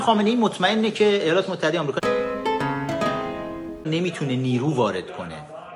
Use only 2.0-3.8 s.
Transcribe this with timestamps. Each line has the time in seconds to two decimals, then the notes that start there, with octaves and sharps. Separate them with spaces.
2.03 G#3 C4 B4
2.46 A4
2.60 C#3
2.89 E2 E4
3.01 G#3 C4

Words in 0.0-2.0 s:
خامنه ای مطمئنه که ایالات متحده آمریکا